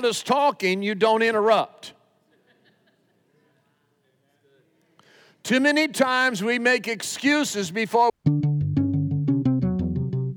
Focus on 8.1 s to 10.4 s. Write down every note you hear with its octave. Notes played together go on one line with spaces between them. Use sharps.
D3 D4
D3
G2
G2 C#4
D3
D3
C3 C#4
C3 C4
E2 F#3
E2
C3
C3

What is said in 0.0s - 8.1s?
is talking, you don't interrupt. Too many times we make excuses before